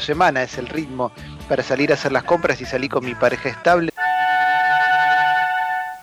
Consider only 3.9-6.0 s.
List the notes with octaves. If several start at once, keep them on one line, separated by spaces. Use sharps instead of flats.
F#5 A5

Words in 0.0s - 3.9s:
semana, es el ritmo, para salir a hacer las compras y salí con mi pareja estable.